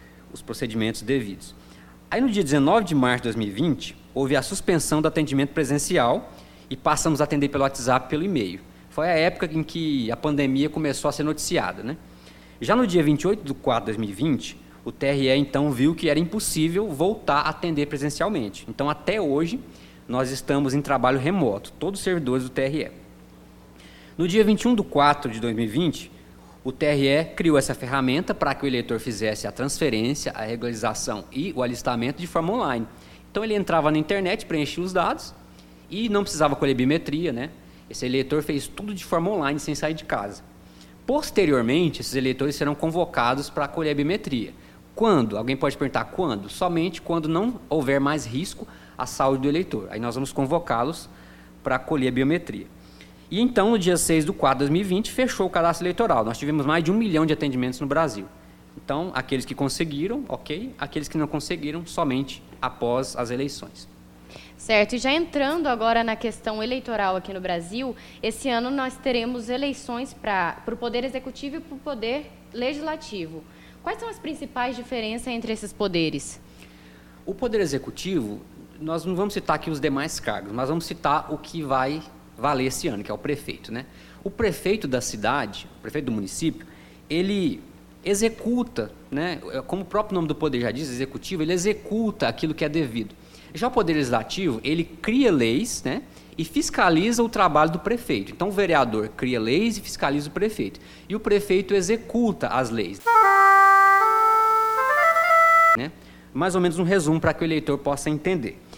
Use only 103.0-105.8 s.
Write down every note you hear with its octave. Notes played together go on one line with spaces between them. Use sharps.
A#4
A4
G4
A4
C5
D5
F5
E5
E5
F5
E5